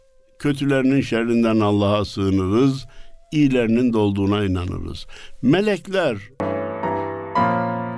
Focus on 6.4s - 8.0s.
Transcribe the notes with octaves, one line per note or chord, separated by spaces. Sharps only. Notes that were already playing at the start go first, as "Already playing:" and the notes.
Already playing: G2 E3 A3 C#4
G2 E3 G3 A#5
A#2 F3 A#3 C#4 B5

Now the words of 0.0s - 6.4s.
kötülerinin şerrinden Allah'a sığınırız, iyilerinin de olduğuna inanırız. Melekler